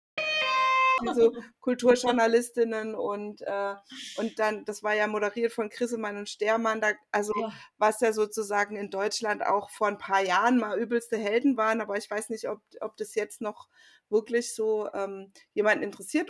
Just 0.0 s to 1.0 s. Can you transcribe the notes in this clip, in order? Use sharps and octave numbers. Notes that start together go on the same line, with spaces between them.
D#5
C5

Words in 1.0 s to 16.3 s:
viele so Kulturjournalistinnen und, äh, und dann, das war ja moderiert von Grissemann und Stermann, da, also Ja. was ja sozusagen in Deutschland auch vor ein paar Jahren mal übelste Helden waren, aber ich weiß nicht, ob, ob das jetzt noch wirklich so ähm, jemanden interessiert.